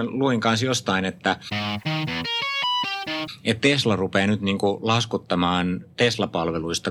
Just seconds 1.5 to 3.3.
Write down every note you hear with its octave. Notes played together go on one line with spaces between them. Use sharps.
G#2
D#3
E2
A#4
C#5
B5
G4
D#3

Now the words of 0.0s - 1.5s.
luin kanssa jostain, että,